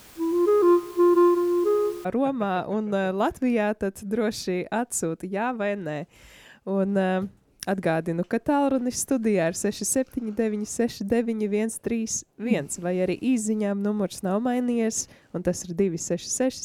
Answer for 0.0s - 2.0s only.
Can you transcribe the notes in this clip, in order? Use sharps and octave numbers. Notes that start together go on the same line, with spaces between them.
E4
F4
G#4
F4
F4
F4
F4
G#4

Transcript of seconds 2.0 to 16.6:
Romā un uh, Latvijā, tad droši atsūti jā vai nē. Un, uh, Atgādinu, ka tālrunis studijā ir 679, 691, 31, vai arī īsiņām numurs nav mainījies, un tas ir 266,